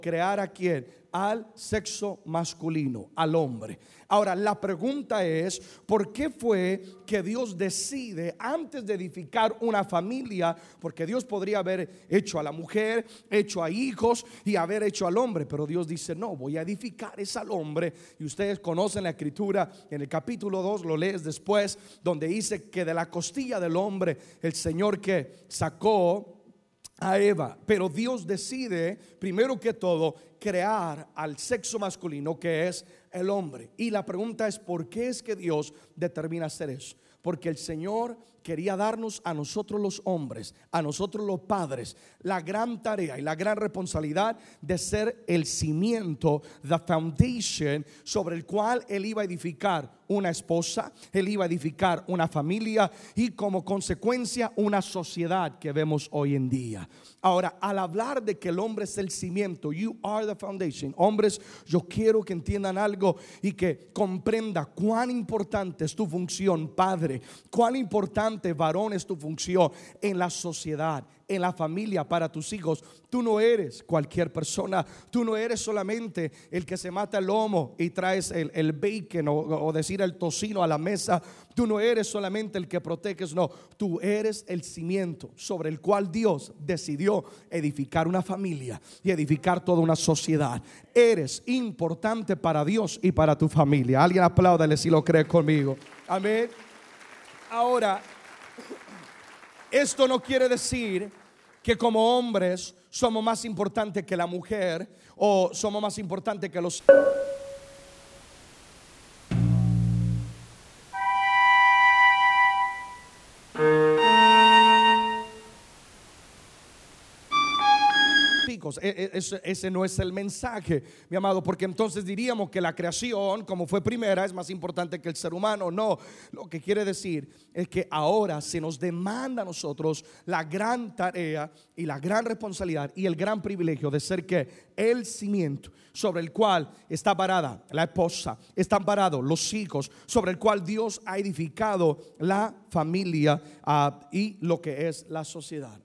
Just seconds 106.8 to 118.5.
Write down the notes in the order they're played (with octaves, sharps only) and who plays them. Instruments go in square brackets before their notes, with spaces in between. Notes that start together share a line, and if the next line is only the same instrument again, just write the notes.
[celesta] C#5
[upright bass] A#1
[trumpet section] G5 B5
[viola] D#3
A3 A#5
[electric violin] D6
G#5
G#6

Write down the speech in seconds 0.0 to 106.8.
crear a quien al sexo masculino, al hombre. Ahora, la pregunta es, ¿por qué fue que Dios decide antes de edificar una familia? Porque Dios podría haber hecho a la mujer, hecho a hijos y haber hecho al hombre, pero Dios dice, no, voy a edificar es al hombre. Y ustedes conocen la escritura en el capítulo 2, lo lees después, donde dice que de la costilla del hombre, el Señor que sacó a Eva, pero Dios decide, primero que todo, crear al sexo masculino que es el hombre. Y la pregunta es, ¿por qué es que Dios determina hacer eso? Porque el Señor quería darnos a nosotros los hombres, a nosotros los padres, la gran tarea y la gran responsabilidad de ser el cimiento, the foundation sobre el cual Él iba a edificar una esposa, Él iba a edificar una familia y como consecuencia una sociedad que vemos hoy en día. Ahora, al hablar de que el hombre es el cimiento, you are the foundation, hombres, yo quiero que entiendan algo y que comprenda cuán importante es tu función, padre cuán importante, varón, es tu función en la sociedad, en la familia, para tus hijos. Tú no eres cualquier persona, tú no eres solamente el que se mata el lomo y traes el, bacon o, o decir el tocino a la mesa. Tú no eres solamente el que proteges, no, tú eres el cimiento sobre el cual Dios decidió edificar una familia y edificar toda una sociedad. Eres importante para Dios y para tu familia. Alguien apláudale si lo cree conmigo. Amén. Ahora, esto no quiere decir que como hombres somos más importantes que la mujer o somos más importantes que los